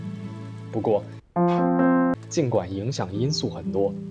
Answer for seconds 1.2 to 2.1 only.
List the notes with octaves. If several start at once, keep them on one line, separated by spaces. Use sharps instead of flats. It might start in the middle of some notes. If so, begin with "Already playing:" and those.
F3
C4
C4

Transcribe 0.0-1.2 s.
不过，